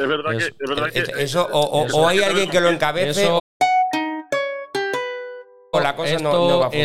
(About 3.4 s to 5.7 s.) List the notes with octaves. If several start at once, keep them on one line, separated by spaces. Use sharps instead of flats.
F#5
D#4
C#5
G4
B4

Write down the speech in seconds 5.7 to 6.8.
o la cosa no, esto no va a funcionar.